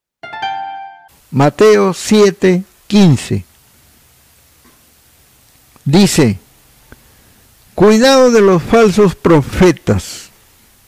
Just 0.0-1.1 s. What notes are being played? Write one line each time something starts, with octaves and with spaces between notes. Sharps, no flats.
F5
A5
G5